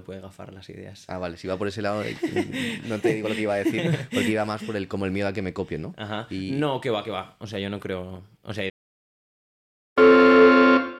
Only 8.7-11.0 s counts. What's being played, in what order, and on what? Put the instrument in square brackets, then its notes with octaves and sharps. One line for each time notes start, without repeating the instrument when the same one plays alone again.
[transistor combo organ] C4 F4 C#5 [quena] A4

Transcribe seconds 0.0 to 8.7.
puede gafar las ideas. Ah, vale, si va por ese lado, eh, no te digo lo que iba a decir, porque iba más por el como el miedo a que me copien, ¿no? Ajá. Y No, que va, que va. O sea, yo no creo. O sea, y